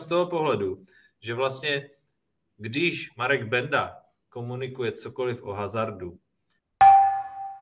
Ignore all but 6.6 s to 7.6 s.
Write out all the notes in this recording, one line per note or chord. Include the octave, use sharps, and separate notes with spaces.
G5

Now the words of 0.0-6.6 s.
z toho pohledu, že vlastně když Marek Benda komunikuje cokoliv o hazardu,